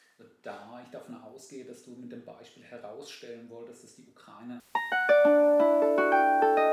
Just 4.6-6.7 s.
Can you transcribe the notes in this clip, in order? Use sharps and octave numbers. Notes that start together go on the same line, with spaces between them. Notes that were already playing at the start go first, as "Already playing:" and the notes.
A#5
F#5
D5
D4
E4
A4
F#4
G5
A4
D#5